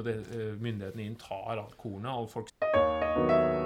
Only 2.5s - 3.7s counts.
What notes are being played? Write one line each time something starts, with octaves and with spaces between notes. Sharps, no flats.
D#5
D#2 C#5
D#5
D#3 F#3 B3
E5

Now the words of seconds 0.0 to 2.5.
jo det, eh, myndighetene inn, tar alt kornet, og folk